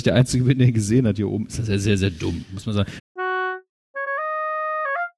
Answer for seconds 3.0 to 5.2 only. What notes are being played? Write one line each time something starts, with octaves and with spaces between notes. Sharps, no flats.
F#4
C#5
C#5
D#5
C#5
F5